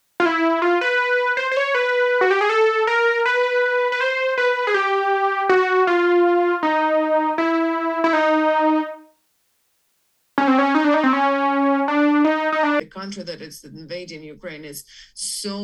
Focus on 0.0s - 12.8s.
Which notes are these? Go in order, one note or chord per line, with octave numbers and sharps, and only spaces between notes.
F4
E4
F4
B4
C5
C5
C#5
B4
F#4
G4
G#4
A4
A#4
B4
B4
C5
B4
G#4
G4
F#4
F4
D#4
E4
E4
D#4
C#4
C4
C#4
D#4
D4
D#4
C4
C#4
D4
D#4
D#4
D4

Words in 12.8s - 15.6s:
the country that is invading Ukraine is so